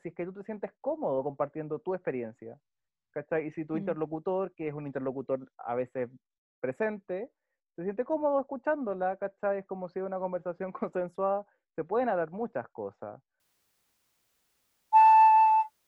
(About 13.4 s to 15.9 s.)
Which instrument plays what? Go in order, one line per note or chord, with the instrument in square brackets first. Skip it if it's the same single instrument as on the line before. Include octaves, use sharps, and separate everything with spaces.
[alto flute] A5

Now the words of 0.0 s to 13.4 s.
si es que tú te sientes cómodo compartiendo tu experiencia, ¿cachai? Y si tu interlocutor, que es un interlocutor a veces presente, se siente cómodo escuchándola, ¿cachai? Es como si una conversación consensuada, se pueden hablar muchas cosas,